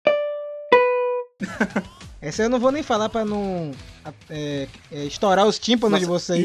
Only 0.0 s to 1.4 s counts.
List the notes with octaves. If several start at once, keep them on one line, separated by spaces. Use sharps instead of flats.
D5
B4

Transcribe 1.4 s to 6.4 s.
Essa eu não vou nem falar pra não é, é, estourar os tímpanos de Nossa, vocês.